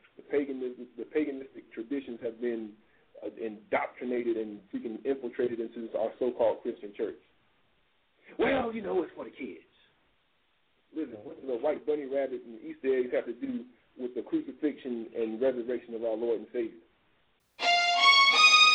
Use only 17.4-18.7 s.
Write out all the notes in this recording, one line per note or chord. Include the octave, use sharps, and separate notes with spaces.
F5
C#6
D#6